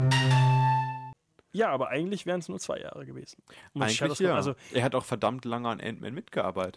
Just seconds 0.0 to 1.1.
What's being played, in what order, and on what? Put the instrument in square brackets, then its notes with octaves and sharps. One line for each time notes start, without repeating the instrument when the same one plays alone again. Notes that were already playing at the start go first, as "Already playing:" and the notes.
Already playing: [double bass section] C3
[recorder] A#5
A5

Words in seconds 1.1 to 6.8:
Ja, aber eigentlich wären es nur zwei Jahre gewesen. Und Eigentlich ja. Also er hat auch verdammt lange an Ant-Man mitgearbeitet.